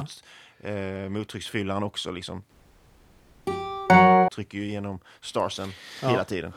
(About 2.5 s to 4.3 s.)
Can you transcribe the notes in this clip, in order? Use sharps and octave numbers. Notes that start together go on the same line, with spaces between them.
G4
F#3 A#4 C#5 F#5 A#5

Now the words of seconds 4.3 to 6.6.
Trycker ju igenom Starsen Ja. hela tiden.